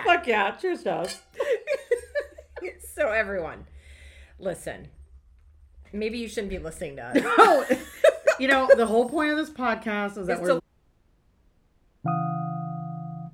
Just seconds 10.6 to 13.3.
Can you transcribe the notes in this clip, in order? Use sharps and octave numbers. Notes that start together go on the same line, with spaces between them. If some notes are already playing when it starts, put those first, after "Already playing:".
C#3 E3 F5 F#5 D#6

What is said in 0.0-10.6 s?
Fuck yeah. Cheers to us. so everyone, listen. Maybe you shouldn't be listening to us. Oh, you know, the whole point of this podcast is that we're to learn.